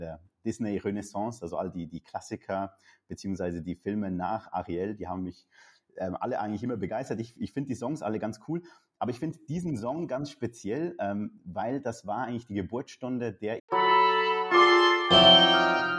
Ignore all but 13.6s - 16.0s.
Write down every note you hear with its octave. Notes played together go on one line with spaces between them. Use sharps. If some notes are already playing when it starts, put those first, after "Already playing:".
F#3 A4 B5
F4 G#4 A4 D5 C6 A6
F2 F#3 D#4 E4 G5 G7
D#5 F6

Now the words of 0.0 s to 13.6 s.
der Disney-Renaissance, also all die, die Klassiker, beziehungsweise die Filme nach Ariel, die haben mich ähm, alle eigentlich immer begeistert. Ich, ich finde die Songs alle ganz cool. Aber ich finde diesen Song ganz speziell, ähm, weil das war eigentlich die Geburtsstunde der